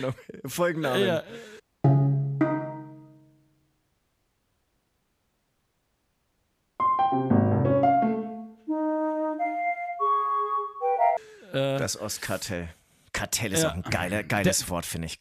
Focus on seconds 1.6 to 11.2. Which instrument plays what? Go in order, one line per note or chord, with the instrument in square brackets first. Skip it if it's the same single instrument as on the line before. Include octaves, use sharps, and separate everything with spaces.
[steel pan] C#3
D#4
[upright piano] C6
G5
C3
G#1
F1
C#4
F5
A3
[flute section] D#4
F5
G#4 C#6
B4 G5
E5 F5 G5 A#5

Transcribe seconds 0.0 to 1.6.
Folgennamen. Ja,